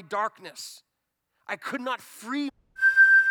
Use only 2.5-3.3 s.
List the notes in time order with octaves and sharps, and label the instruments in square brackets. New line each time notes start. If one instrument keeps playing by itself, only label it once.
[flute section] G6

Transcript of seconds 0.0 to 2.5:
darkness. I could not free